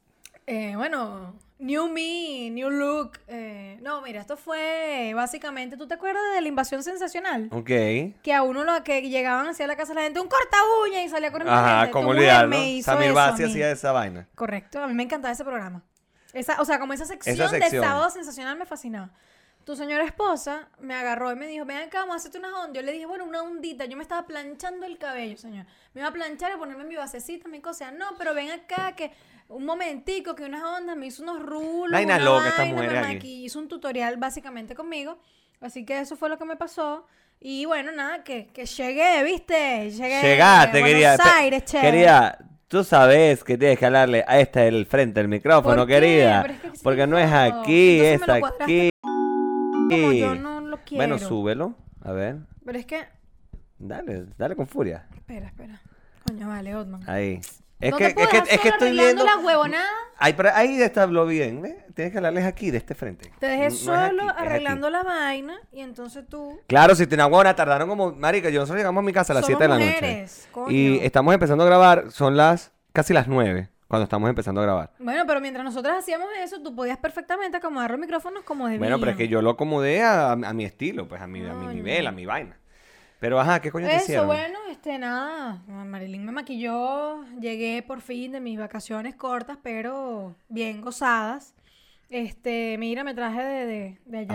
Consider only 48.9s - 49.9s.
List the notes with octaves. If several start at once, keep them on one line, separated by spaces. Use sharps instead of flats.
B3 D4 F#4 G#5
A#3 D4 F#4